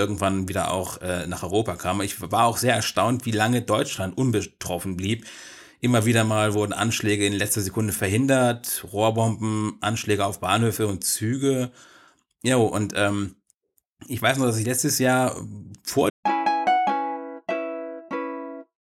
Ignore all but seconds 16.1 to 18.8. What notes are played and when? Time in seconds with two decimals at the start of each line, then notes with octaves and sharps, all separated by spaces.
16.25 C#4 E4 B4 G#5
16.46 G#5
16.67 F#5
16.87 C#4 E4 B4 G#5
17.49 C#4 E4 B4 E5
18.11 C#4 E4 B4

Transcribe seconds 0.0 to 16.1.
irgendwann wieder auch äh, nach Europa kam. Ich war auch sehr erstaunt, wie lange Deutschland unbetroffen blieb. Immer wieder mal wurden Anschläge in letzter Sekunde verhindert, Rohrbomben, Anschläge auf Bahnhöfe und Züge. Ja, und ähm, ich weiß noch, dass ich letztes Jahr vor